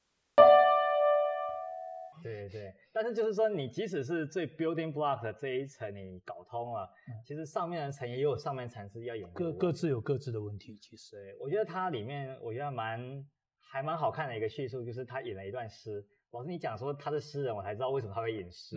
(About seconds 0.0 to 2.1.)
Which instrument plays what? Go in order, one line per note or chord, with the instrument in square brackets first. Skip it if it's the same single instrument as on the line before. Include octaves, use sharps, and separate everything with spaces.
[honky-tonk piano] D5 [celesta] E5 F#5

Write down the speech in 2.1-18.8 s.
对对，但是就是说，你即使是最 building block 的这一层你搞通了，嗯、其实上面的层也有上面层次要演。各各自有各自的问题。其实，对，我觉得它里面我觉得蛮还蛮好看的一个叙述，就是他引了一段诗。老师，你讲说他是诗人，我才知道为什么他会引诗。